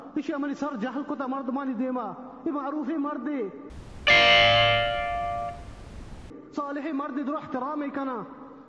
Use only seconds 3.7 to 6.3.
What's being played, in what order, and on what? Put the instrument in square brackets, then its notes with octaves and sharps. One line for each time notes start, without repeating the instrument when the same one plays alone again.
[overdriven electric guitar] D5 F5